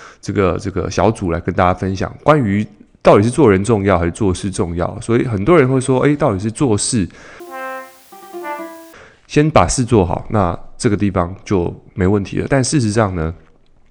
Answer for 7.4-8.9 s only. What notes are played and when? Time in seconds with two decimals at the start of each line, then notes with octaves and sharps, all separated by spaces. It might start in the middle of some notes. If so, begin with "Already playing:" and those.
Already playing: F4
7.50 C4
8.12 G4
8.22 G4
8.33 F4
8.43 D4 E4
8.59 E4